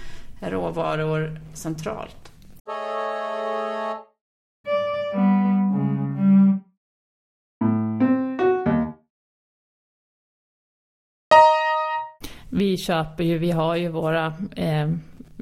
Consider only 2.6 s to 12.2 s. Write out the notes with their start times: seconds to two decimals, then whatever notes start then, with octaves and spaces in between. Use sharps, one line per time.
2.68 A3 G#4 A4 C#5 D#5
4.67 D5
5.12 G3 B3
5.70 C#3 G#3
6.14 G3
7.61 A2
8.00 C4
8.39 F#4
8.66 D#2
11.31 D#5 A#5